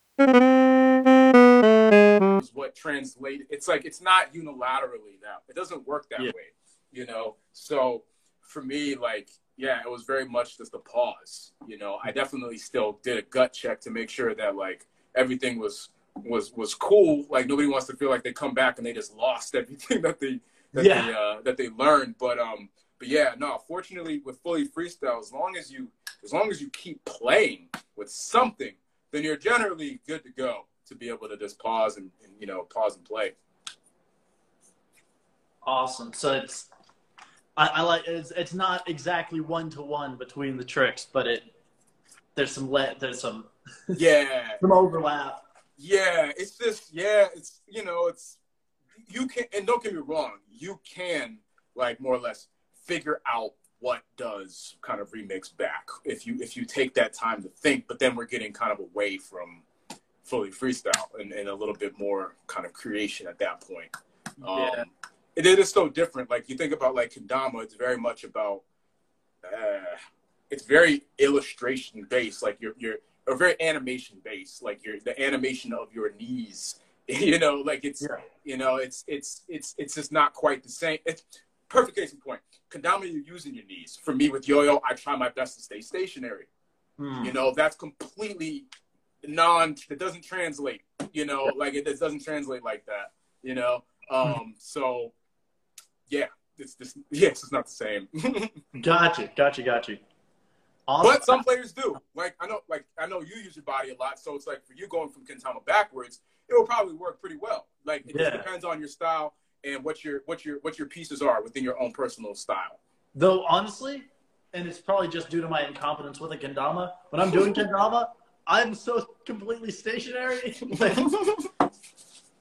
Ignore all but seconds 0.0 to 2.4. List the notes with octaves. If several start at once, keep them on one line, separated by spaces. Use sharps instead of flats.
C#4
C4
B3
C4
C4
B3
A3
G#3
G3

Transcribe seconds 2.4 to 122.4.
is what translated it's like it's not unilaterally now it doesn't work that yeah. way you know so for me like yeah it was very much just a pause you know i definitely still did a gut check to make sure that like everything was was was cool like nobody wants to feel like they come back and they just lost everything that they that yeah. they uh, that they learned but um but yeah, no. Fortunately, with fully freestyle, as long as you as long as you keep playing with something, then you're generally good to go to be able to just pause and, and you know pause and play. Awesome. So it's I, I like it's it's not exactly one to one between the tricks, but it there's some let there's some yeah some overlap. Yeah, it's just yeah, it's you know it's you can and don't get me wrong, you can like more or less figure out what does kind of remix back if you if you take that time to think but then we're getting kind of away from fully freestyle and, and a little bit more kind of creation at that point yeah. Um, it is so different like you think about like kendama it's very much about uh it's very illustration based like you're you're or very animation based like your the animation of your knees you know like it's yeah. you know it's it's it's it's just not quite the same it's perfect case in point. Kendama, you're using your knees. For me, with yo-yo, I try my best to stay stationary. Hmm. You know, that's completely non. It doesn't translate. You know, like it, it doesn't translate like that. You know, um, so yeah, it's this. Yes, it's not the same. gotcha, gotcha, gotcha. Awesome. But some players do. Like I know, like I know you use your body a lot, so it's like for you going from Kendama backwards, it will probably work pretty well. Like it yeah. just depends on your style and what your what your what your pieces are within your own personal style. Though honestly, and it's probably just due to my incompetence with a kendama. When I'm doing kendama, I'm so completely stationary.